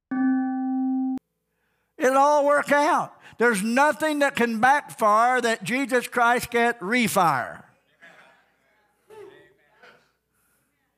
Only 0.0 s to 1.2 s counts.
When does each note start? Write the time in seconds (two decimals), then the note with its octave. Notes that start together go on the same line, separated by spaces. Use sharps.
0.11 C4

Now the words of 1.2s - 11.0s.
It'll all work out. There's nothing that can backfire that Jesus Christ can't refire.